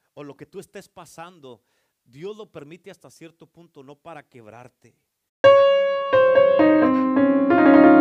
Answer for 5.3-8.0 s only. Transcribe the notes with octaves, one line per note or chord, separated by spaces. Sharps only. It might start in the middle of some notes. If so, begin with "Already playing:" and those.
C#5
C5
C#5
D#4
C4
C#4
F4
D#4
C#4
D#4
F4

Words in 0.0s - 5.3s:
O lo que tú estés pasando, Dios lo permite hasta cierto punto, no para quebrarte.